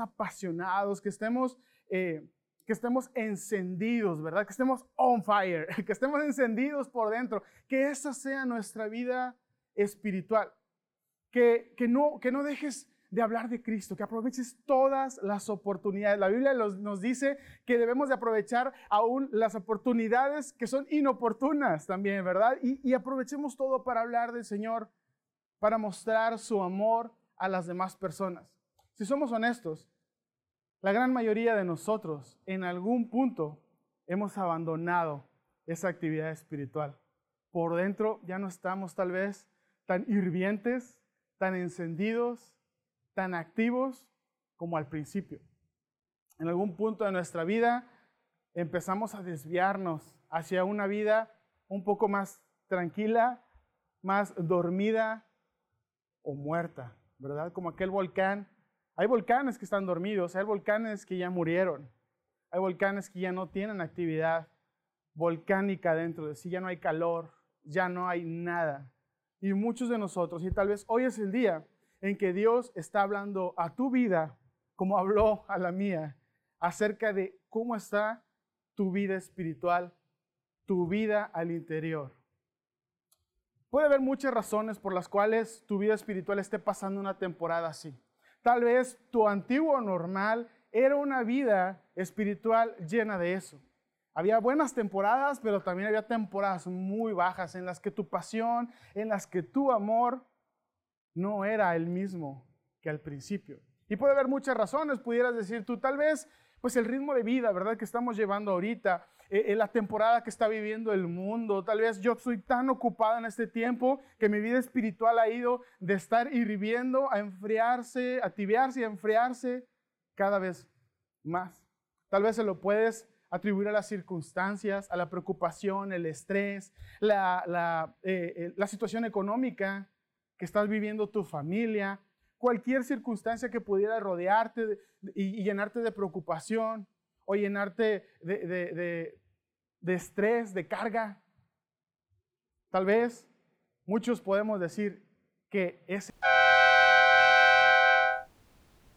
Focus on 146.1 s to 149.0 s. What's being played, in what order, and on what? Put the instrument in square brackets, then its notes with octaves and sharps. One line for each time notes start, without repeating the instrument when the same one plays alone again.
[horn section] C5 E5 F#5 G5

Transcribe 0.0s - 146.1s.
apasionados, que estemos, eh, que estemos encendidos, ¿verdad? Que estemos on fire, que estemos encendidos por dentro. Que esa sea nuestra vida espiritual. Que, que, no, que no dejes de hablar de Cristo, que aproveches todas las oportunidades. La Biblia nos dice que debemos de aprovechar aún las oportunidades que son inoportunas también, ¿verdad? Y, y aprovechemos todo para hablar del Señor, para mostrar su amor a las demás personas. Si somos honestos, la gran mayoría de nosotros en algún punto hemos abandonado esa actividad espiritual. Por dentro ya no estamos tal vez tan hirvientes, tan encendidos, tan activos como al principio. En algún punto de nuestra vida empezamos a desviarnos hacia una vida un poco más tranquila, más dormida o muerta, ¿verdad? Como aquel volcán. Hay volcanes que están dormidos, hay volcanes que ya murieron, hay volcanes que ya no tienen actividad volcánica dentro de sí, ya no hay calor, ya no hay nada. Y muchos de nosotros, y tal vez hoy es el día en que Dios está hablando a tu vida, como habló a la mía, acerca de cómo está tu vida espiritual, tu vida al interior. Puede haber muchas razones por las cuales tu vida espiritual esté pasando una temporada así. Tal vez tu antiguo normal era una vida espiritual llena de eso. Había buenas temporadas, pero también había temporadas muy bajas en las que tu pasión, en las que tu amor no era el mismo que al principio. Y puede haber muchas razones, pudieras decir tú, tal vez, pues el ritmo de vida, ¿verdad? Que estamos llevando ahorita, eh, eh, la temporada que está viviendo el mundo, tal vez yo soy tan ocupado en este tiempo que mi vida espiritual ha ido de estar hirviendo a enfriarse, a tibiarse y a enfriarse cada vez más. Tal vez se lo puedes atribuir a las circunstancias, a la preocupación, el estrés, la, la, eh, la situación económica que estás viviendo tu familia, cualquier circunstancia que pudiera rodearte y, llenarte de preocupación o llenarte de, de estrés, de carga. Tal vez muchos podemos decir que es